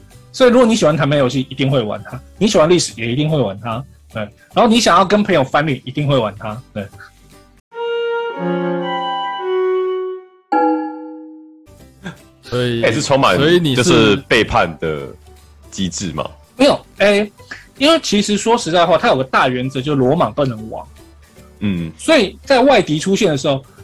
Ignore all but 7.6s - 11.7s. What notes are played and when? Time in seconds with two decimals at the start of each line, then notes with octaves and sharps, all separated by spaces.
7.74 A#4
8.33 F3 C#4
8.81 G5 B5
9.37 F#4
10.52 D#4 B4 G#5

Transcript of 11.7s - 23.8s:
所以也是充满，所以你就是背叛的机制嘛，没有，哎、因为其实说实在话，它有个大原则，就是罗马不能亡。嗯，所以在外敌出现的时候，